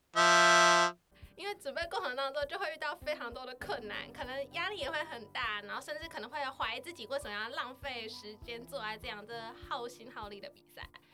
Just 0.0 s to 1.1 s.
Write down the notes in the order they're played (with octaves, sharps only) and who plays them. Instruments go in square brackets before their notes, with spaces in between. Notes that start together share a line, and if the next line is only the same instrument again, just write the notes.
[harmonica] F3 E5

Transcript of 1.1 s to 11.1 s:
因为准备过程当中就会遇到非常多的困难，可能压力也会很大，然后甚至可能会怀疑自己为什么要浪费时间做来这样的耗心耗力的比赛。